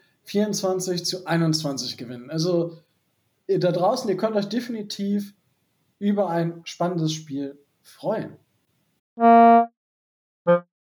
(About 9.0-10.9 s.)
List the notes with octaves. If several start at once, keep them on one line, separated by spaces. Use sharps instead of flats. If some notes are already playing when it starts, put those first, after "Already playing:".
A#3
F3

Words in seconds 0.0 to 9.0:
24 zu 21 gewinnen. Also da draußen, ihr könnt euch definitiv über ein spannendes Spiel freuen.